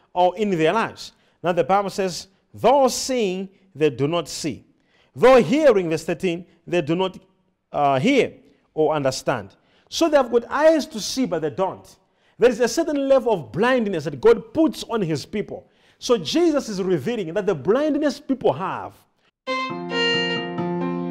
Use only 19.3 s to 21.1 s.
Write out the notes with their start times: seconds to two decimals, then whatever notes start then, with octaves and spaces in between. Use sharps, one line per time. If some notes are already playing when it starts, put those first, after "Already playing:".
19.47 C4 C5
19.70 F3
19.91 C4 A#4
20.14 F3
20.36 F3
20.58 F3
20.81 C4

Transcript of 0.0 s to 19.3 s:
or in their lives. Now, the Bible says, Though seeing, they do not see. Though hearing, verse 13, they do not uh, hear or understand. So they have got eyes to see, but they don't. There is a certain level of blindness that God puts on his people. So Jesus is revealing that the blindness people have,